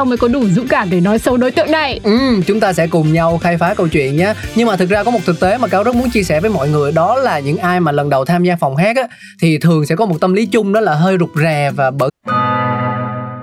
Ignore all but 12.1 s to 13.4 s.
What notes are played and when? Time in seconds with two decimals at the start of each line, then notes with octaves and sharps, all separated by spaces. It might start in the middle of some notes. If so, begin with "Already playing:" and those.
12.27 G#2 B2 C5 D#6 F#6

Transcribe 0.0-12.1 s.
mới có đủ dũng cảm để nói xấu đối tượng này. Ừ chúng ta sẽ cùng nhau khai phá câu chuyện nhé. Nhưng mà thực ra có một thực tế mà cáo rất muốn chia sẻ với mọi người đó là những ai mà lần đầu tham gia phòng hát á thì thường sẽ có một tâm lý chung đó là hơi rụt rè và bỡ